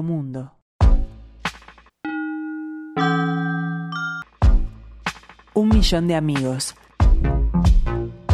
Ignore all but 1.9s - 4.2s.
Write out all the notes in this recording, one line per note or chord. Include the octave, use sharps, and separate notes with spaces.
D#4
E3 C#4 F#5 D6 G6
D6 F6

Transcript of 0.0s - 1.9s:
Mundo.